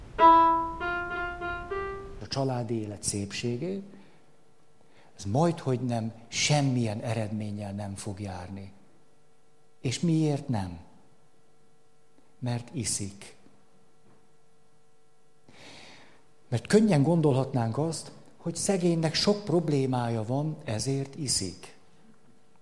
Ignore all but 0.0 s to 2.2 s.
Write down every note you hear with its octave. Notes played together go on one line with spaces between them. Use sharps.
E4
F4
F4
F4
G4